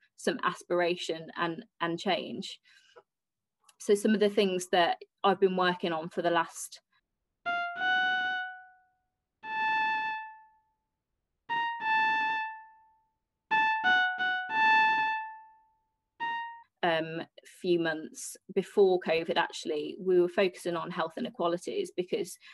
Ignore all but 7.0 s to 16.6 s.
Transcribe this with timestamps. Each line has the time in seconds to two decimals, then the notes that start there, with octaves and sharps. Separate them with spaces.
7.46 F5
7.79 F#5
9.48 A5
11.50 A#5
11.83 A5
13.52 A5
13.85 F#5
14.19 F#5
14.53 A5
16.21 A#5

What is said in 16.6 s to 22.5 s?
um, few months before COVID, actually, we were focusing on health inequalities because